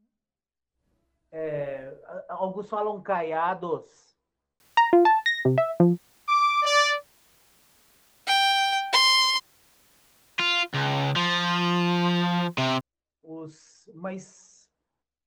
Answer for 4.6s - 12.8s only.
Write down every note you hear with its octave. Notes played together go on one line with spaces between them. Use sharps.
A#5
F4
A5
A#6
C3
E5
F3
D6
D5
G5
C6
F4
C#2
F3
C3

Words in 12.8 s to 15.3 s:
os, mas,